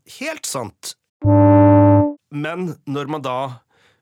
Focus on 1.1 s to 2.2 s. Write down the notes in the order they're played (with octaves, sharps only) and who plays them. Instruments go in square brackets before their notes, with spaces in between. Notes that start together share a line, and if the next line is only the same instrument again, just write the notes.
[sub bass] G#2 [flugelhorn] D4